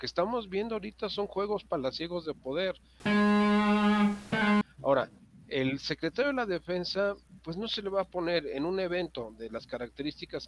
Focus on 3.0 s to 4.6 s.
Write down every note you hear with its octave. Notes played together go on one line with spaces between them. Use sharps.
G#3
A3
G#3